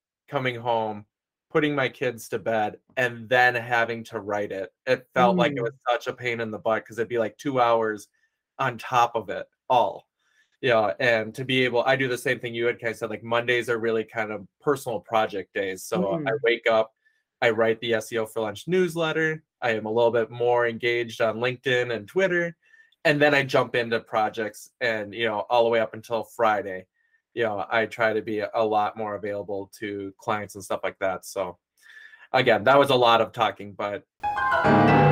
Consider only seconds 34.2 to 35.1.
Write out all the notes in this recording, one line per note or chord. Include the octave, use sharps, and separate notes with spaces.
G#5
C6 G6
E5 B5 F6 F#6
D2 A2 D#3 G#3 A#3
G1 D2 G2 A#4 B6 E7